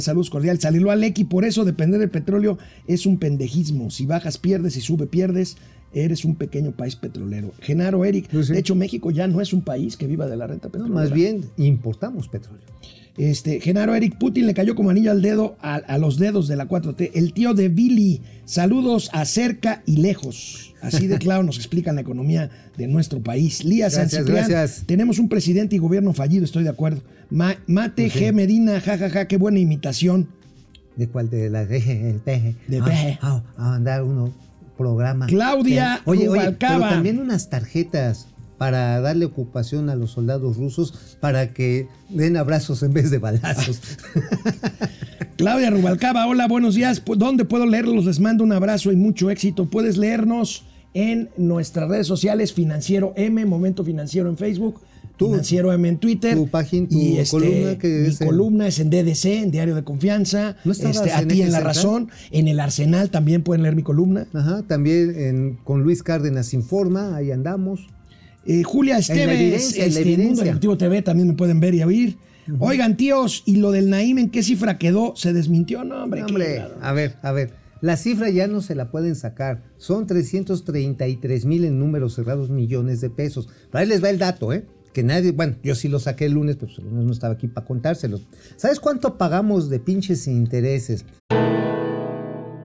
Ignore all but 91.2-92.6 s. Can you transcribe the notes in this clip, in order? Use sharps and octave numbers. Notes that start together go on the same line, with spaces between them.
B2 D#3 G#3 A3 E4 B4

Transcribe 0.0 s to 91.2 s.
Saludos cordial. Salirlo al X, por eso depender del petróleo es un pendejismo. Si bajas, pierdes, si sube, pierdes. Eres un pequeño país petrolero. Genaro Eric, Pues sí. de hecho, México ya no es un país que viva de la renta No, petrolera. más bien importamos petróleo. Este, Genaro Eric Putin le cayó como anillo al dedo a, a los dedos de la 4T. El tío de Billy, saludos a cerca y lejos. Así de claro nos explican la economía de nuestro país. Lía San Gracias, Ciprián, gracias. tenemos un presidente y gobierno fallido, estoy de acuerdo. Ma- Mate G. Medina, jajaja, qué buena imitación. ¿De cuál? De la de el peje. De Ah, peje. ah, a mandar uno programa. Claudia Eh, oye, oye, Rubalcaba. pero también unas tarjetas para darle ocupación a los soldados rusos para que den abrazos en vez de balazos. Claudia Rubalcaba, hola, buenos días. ¿Dónde puedo leerlos? Les mando un abrazo y mucho éxito. Puedes leernos en nuestras redes sociales, Financiero M, Momento Financiero en Facebook, Financiero M en Twitter. tu página- tu y este, columna que mi es en- columna es en DDC, en Diario de Confianza. ¿No este, a en ti en Eje La? Razón. En El Arsenal también pueden leer mi columna. Ajá, también en- con Luis Cárdenas Informa, ahí andamos. Eh, Julia Esteves, en este, en Mundo. Ejecutivo TV también me pueden ver y oír. Oigan, tíos, ¿y lo del Naim en qué cifra quedó? ¿Se desmintió? No, hombre. qué Hombre, a ver, a ver. La cifra ya no se la pueden sacar. Son 333 mil en números cerrados millones de pesos. Pero ahí les va el dato, ¿eh? Que nadie, bueno, yo sí lo saqué el lunes, pero pues el lunes no estaba aquí para contárselos. ¿Sabes cuánto pagamos de pinches intereses